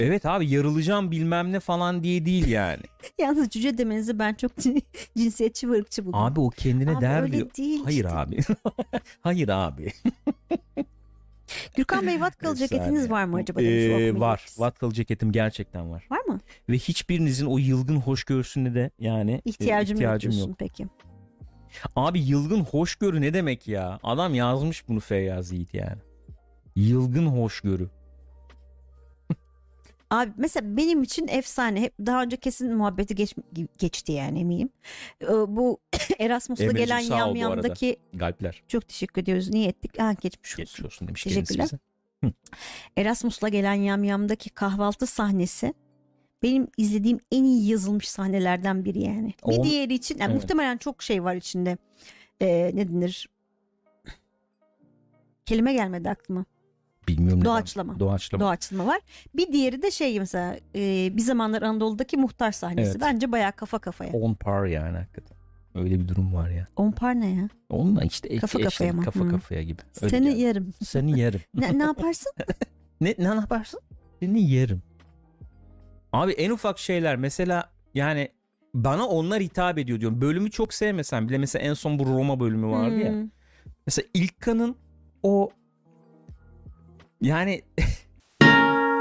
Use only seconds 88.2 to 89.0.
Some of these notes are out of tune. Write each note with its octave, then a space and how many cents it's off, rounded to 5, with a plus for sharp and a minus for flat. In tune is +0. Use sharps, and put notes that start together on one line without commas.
C#4 +0 A#4 +0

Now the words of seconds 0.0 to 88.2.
Evet abi yarılacağım bilmem ne falan diye değil yani. Yalnız cüce demenizi ben çok cinsiyetçi ve ırkçı buldum. abi o kendine Abi der öyle diyor. değil Hayır işte. abi. Hayır abi. Gürkan Bey Vatkalı ceketiniz var mı acaba? demiş Ee, var. ilişkisi. Vatkalı ceketim gerçekten var. Var mı? Ve hiçbirinizin o yılgın hoşgörüsüne de yani e, İhtiyacım, yok diyorsun peki. Abi yılgın hoşgörü ne demek ya? Adam yazmış bunu Feyyaz Yiğit yani. Yılgın hoşgörü. Abi mesela benim için efsane. Hep daha önce kesin muhabbeti geç, geçti yani eminim. Ee, Bu Erasmus'la Emre'cim gelen yamyamdaki Galpler. çok teşekkür ediyoruz. Niye ettik? Ha, geçmiş olsun. Geçmiş olsun demiş Teşekkürler. Erasmus'la gelen yamyamdaki kahvaltı sahnesi benim izlediğim en iyi yazılmış sahnelerden biri yani. Bir On- diğeri için yani Evet. muhtemelen çok şey var içinde. Ee, ne denir? Kelime gelmedi aklıma. Bilmiyorum neden. Doğaçlama. Doğaçlama. Doğaçlama var. Bir diğeri de şey mesela e, bir zamanlar Anadolu'daki muhtar sahnesi. Evet. Bence bayağı kafa kafaya. On par yani hakikaten. Öyle bir durum var ya. On par ne ya? Onunla işte ek- Kafa kafaya mı? Kafa kafaya gibi. Öyle Seni yani. yerim. Seni yerim. Ne, ne yaparsın? ne, ne yaparsın? Seni yerim. Abi en ufak şeyler mesela yani bana onlar hitap ediyor diyorum. Bölümü çok sevmesem bile mesela en son bu Roma bölümü vardı ya. Hmm. Mesela İlkan'ın o yani